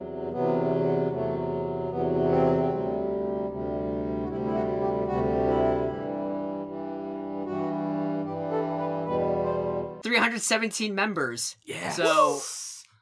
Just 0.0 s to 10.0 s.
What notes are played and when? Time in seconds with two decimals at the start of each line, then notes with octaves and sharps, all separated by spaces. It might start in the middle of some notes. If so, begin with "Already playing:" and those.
Already playing: E2 C3 F#3
0.31 E2 C3 F#3 B3
1.11 E2 C3 F#3 A3
1.90 E2 C3 F#3 B3
2.30 C4
2.69 D2 C3 G3
3.49 D2 C3 G3
4.23 F#4
4.28 D2 C3 G3 E4
4.44 E4
4.54 F#4
4.81 G4
5.07 D2 C3 G3 F#4
5.47 E4
5.87 G2 E3 G3
6.66 G2 E3 G3
7.46 G2 E3 G3 F#4
8.25 G2 E3 G3 G4
8.51 A4
8.78 B4
9.05 E2 B2 G3 B4
9.44 C5